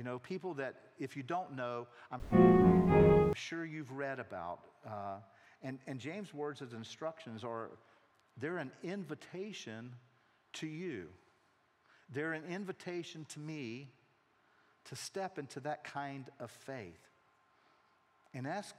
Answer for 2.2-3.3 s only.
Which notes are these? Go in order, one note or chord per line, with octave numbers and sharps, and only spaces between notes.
A#2 F3 G#3 F#4
F#2 F3 G#3
F2 D#3 F#3 G#4